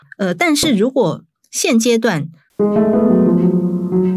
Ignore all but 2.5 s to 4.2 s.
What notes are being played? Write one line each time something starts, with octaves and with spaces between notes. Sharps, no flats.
G#3
A3
B3
F#3
F3
F#3
F#3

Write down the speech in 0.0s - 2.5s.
呃，但是如果现阶段